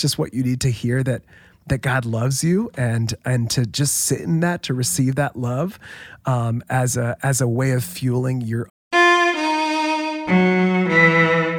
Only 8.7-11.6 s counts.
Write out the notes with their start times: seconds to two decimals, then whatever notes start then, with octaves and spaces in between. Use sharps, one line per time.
8.91 F4
9.35 D#4
10.27 F#3
10.89 E3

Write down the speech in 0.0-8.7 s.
just what you need to hear that that God loves you and and to just sit in that to receive that love um, as a as a way of fueling your